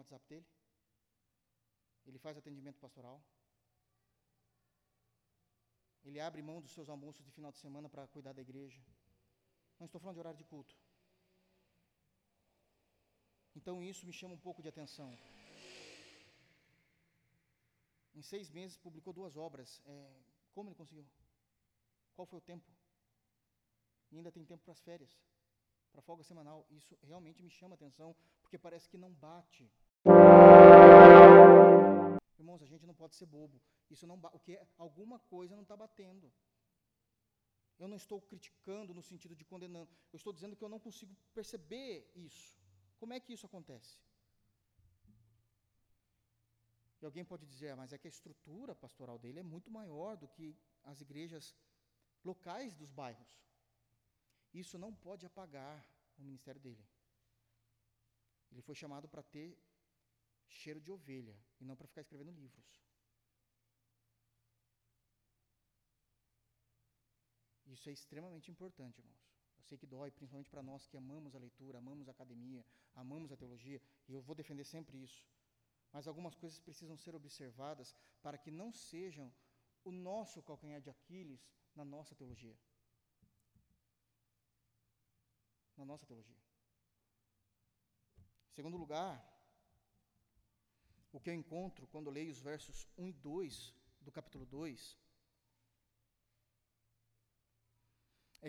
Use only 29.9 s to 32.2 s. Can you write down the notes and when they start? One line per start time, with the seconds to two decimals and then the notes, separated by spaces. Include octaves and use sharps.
30.07 G2 F3 G3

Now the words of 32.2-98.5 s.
Irmãos, a gente não pode ser bobo. Isso não o que é, alguma coisa não está batendo. Eu não estou criticando no sentido de condenando. Eu estou dizendo que eu não consigo perceber isso. Como é que isso acontece? E alguém pode dizer, ah, mas é que a estrutura pastoral dele é muito maior do que as igrejas locais dos bairros. Isso não pode apagar o ministério dele. Ele foi chamado para ter cheiro de ovelha e não para ficar escrevendo livros. Isso é extremamente importante, irmãos. Eu sei que dói, principalmente para nós que amamos a leitura, amamos a academia, amamos a teologia, e eu vou defender sempre isso. Mas algumas coisas precisam ser observadas para que não sejam o nosso calcanhar de Aquiles na nossa teologia. Na nossa teologia. Segundo lugar, o que eu encontro quando leio os versos 1 e 2 do capítulo 2 é